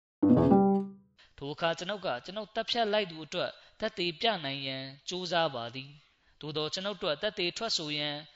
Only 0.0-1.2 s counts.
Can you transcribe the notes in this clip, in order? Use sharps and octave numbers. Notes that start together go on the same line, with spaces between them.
G2
B2
E2
C#3
G3